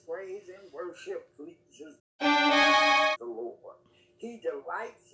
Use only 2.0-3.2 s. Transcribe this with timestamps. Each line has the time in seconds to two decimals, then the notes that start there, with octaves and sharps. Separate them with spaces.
2.21 D4 G5
2.52 D#5 G#5 C#6